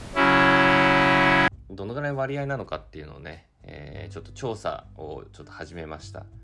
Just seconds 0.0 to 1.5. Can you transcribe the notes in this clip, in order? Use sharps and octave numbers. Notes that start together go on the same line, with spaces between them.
C#3 F#3 C#4 E4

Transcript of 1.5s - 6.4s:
どのぐらい割合なのかっていうのをね、えー、ちょっと調査をちょっと始めました。